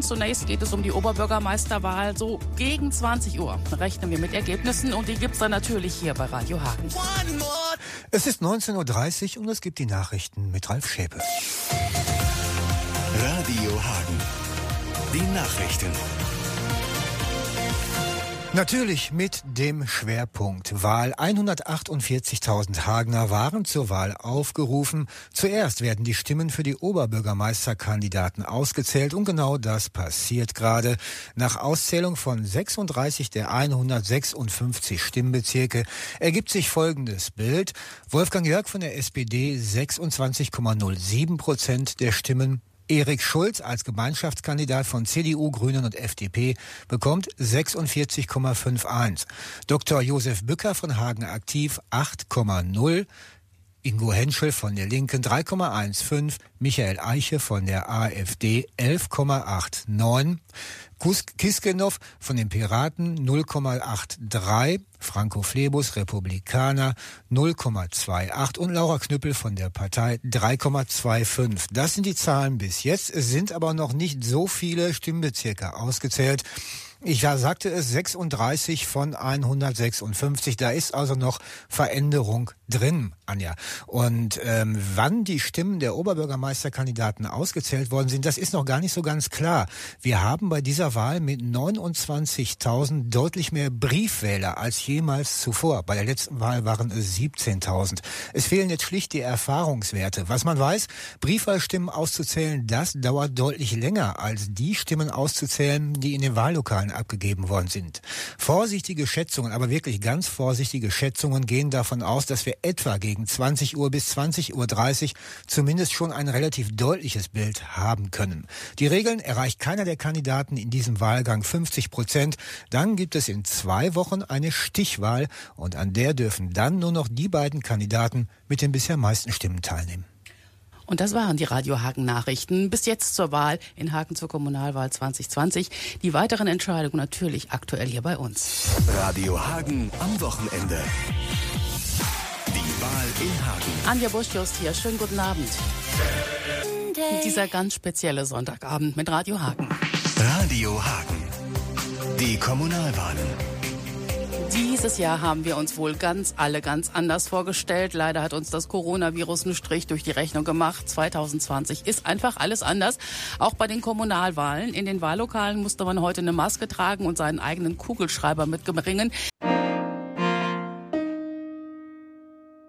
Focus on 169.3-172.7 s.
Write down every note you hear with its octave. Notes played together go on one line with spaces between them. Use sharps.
F3 A#3 D4 D#4
C4
D4
F3 A#3 F4
D#4